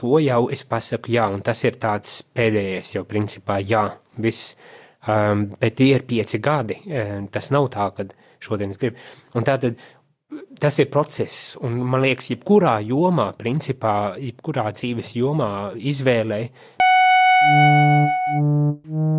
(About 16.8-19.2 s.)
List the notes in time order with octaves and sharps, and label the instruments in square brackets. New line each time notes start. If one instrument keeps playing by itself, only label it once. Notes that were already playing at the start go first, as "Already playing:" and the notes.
Already playing: [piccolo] F#5
[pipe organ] D3
D3
D#3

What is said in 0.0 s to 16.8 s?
to jau es pasaku jā, un tas ir tāds pēdējais jau principā jā, viss. Um, bet tie ir pieci gadi. Um, tas nav tā, ka šodien es gribu. Un tātad tas ir process, un man liekas, jebkurā jomā, principā, jebkurā dzīves jomā, izvēlē,